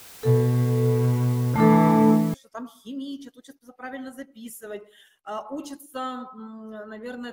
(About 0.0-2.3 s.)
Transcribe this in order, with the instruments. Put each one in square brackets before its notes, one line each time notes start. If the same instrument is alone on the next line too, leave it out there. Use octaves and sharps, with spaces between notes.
[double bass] B2 [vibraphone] A4
[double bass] E3 [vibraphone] A3 D4 A4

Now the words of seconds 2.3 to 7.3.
что там химичат, учатся правильно записывать, э, учатся, э, наверное,